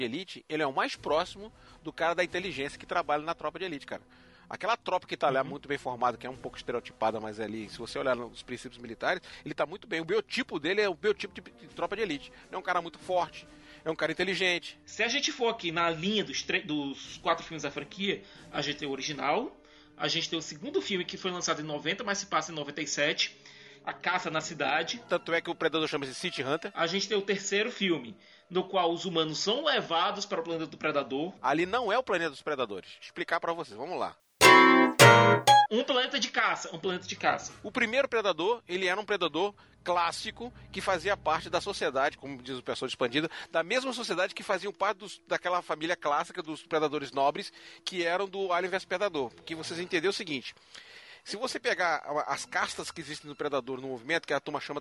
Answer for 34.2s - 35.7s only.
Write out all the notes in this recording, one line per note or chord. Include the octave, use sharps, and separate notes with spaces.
F#3 C4 E4 A4
A#2 E3 G#3 A#4
G#5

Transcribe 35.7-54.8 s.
Um planeta de caça, um planeta de caça. O primeiro predador, ele era um predador clássico que fazia parte da sociedade, como diz o pessoal expandida, da mesma sociedade que faziam parte dos- daquela família clássica dos predadores nobres que eram do Alien vs Predador. Que vocês entenderam o seguinte. Se você pegar as castas que existem no Predador no movimento, que a turma chama